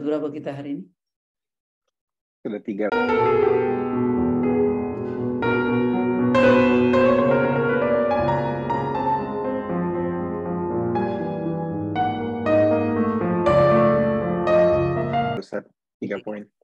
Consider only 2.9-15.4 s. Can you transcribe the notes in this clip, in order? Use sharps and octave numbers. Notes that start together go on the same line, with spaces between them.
B3 A#4
A4
B2
G#4
B3 G4
G#3
B2
E2
B3 G#4
G#3
B2
B2
B2 A#4
B2
F#3
B2
C5
B2 B4
B2
A#3 C5
C#5
C#3 C5
A#4
C#3 A#4
A#4
A#3 B4
D5
A#3
G#5
C#2
A#5
A#3
C#3 A#5
C4 A5
G#3
C4
F3
C4
G#3
F3
A#2
G3 G#5
E3
E3
G#2
A#3 F#5
A#3
G#2 D#5
A#3
A3
F3
C#2 D5
A3
A3
F3
F3 D#5
C#2
A#3 E5
F5
A#2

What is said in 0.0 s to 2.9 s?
berapa kita hari ini? Sudah tiga